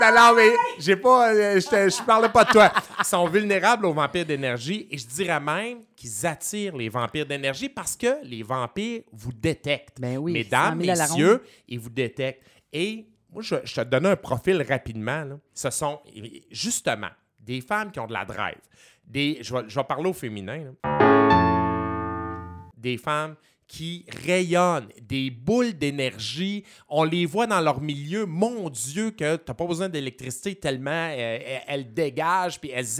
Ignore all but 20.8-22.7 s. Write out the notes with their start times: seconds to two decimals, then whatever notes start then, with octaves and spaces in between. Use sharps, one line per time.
20.84 D2
21.00 A2 C#4 G#4
21.30 F2 A5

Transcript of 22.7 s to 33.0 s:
Des femmes qui rayonnent, des boules d'énergie. On les voit dans leur milieu. Mon Dieu, que tu n'as pas besoin d'électricité tellement euh, elles, elles dégagent, puis elles